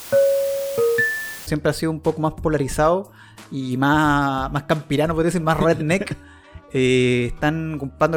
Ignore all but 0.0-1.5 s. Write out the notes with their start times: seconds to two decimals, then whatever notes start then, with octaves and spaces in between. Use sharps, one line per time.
0.12 C#5
0.78 A#4
0.98 A6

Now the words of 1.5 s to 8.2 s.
siempre ha sido un poco más polarizado y más, más campirano, podría decir, más redneck, eh, están culpando